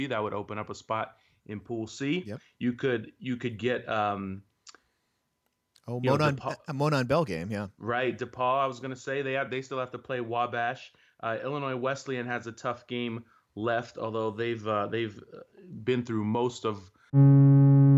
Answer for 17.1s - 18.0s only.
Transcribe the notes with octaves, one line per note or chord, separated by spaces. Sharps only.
C#3